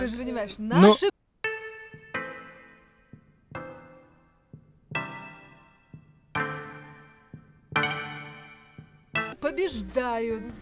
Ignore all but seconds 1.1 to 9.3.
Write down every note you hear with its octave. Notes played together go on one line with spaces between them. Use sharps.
A4
E3 A3 C4 B4
C3 E3 B3 D4 C5
C3 E3 G3 D4 E5
D3 A3 C4 G5
D3 A3 D4 G5
F#5
G5
E3 A3 E5